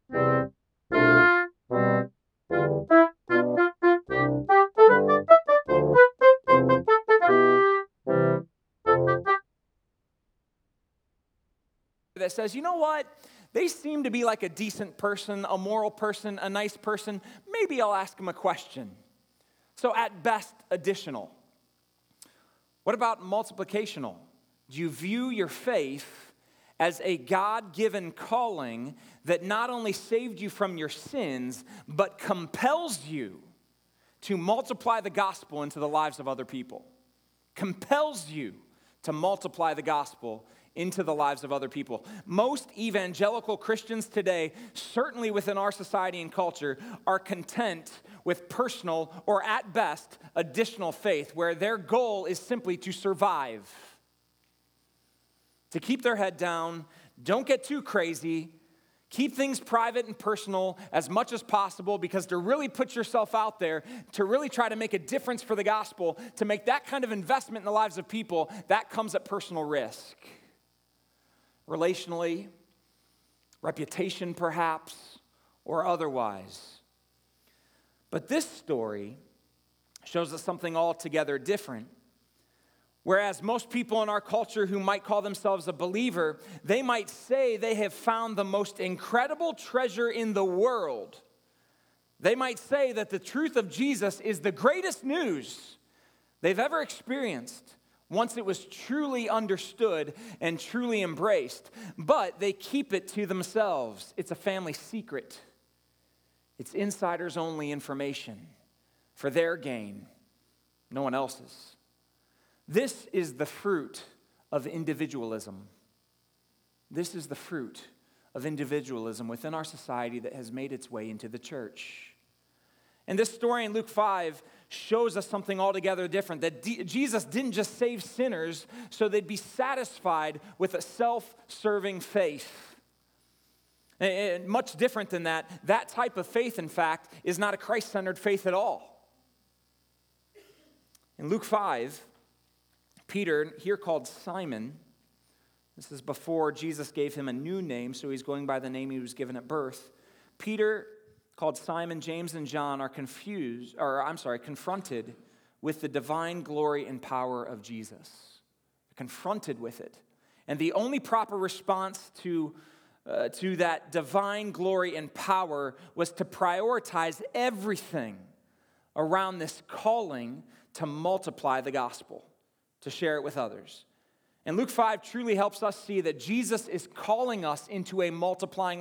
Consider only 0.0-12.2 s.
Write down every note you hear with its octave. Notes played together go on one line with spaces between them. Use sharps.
E2 C3 G3 C4
C2 B2 A3 D4 F4
B2 G3 C4
E2 D3 G3 F4
E4
B2 B3 D4 F4
F4
F4
C2 C3 G3 D4 G4
G4
A4
G2 D3 G3 B4
D5
E5
D5
D2 D3 F3 C5
B4
C5
E2 C3 F3 C4 C5
C5
A4
A4
F4
B2 B3 E4 G4
C3 E3 G3
F2 C3 F3 A4
G4
G4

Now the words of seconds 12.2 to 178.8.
that says, you know what? They seem to be like a decent person, a moral person, a nice person. Maybe I'll ask them a question. So, at best, additional. What about multiplicational? Do you view your faith as a God given calling that not only saved you from your sins, but compels you to multiply the gospel into the lives of other people? Compels you to multiply the gospel into the lives of other people. Most evangelical Christians today, certainly within our society and culture, are content with personal or at best additional faith, where their goal is simply to survive, to keep their head down, don't get too crazy. Keep things private and personal as much as possible because to really put yourself out there, to really try to make a difference for the gospel, to make that kind of investment in the lives of people, that comes at personal risk relationally, reputation perhaps, or otherwise. But this story shows us something altogether different. Whereas most people in our culture who might call themselves a believer, they might say they have found the most incredible treasure in the world. They might say that the truth of Jesus is the greatest news they've ever experienced once it was truly understood and truly embraced, but they keep it to themselves. It's a family secret, it's insiders only information for their gain, no one else's. This is the fruit of individualism. This is the fruit of individualism within our society that has made its way into the church. And this story in Luke 5 shows us something altogether different that D- Jesus didn't just save sinners so they'd be satisfied with a self serving faith. And much different than that, that type of faith, in fact, is not a Christ centered faith at all. In Luke 5, Peter, here called Simon, this is before Jesus gave him a new name, so he's going by the name he was given at birth. Peter called Simon, James, and John are confused, or I'm sorry, confronted with the divine glory and power of Jesus. Confronted with it. And the only proper response to, uh, to that divine glory and power was to prioritize everything around this calling to multiply the gospel, to share it with others. And Luke 5 truly helps us see that Jesus is calling us into a multiplying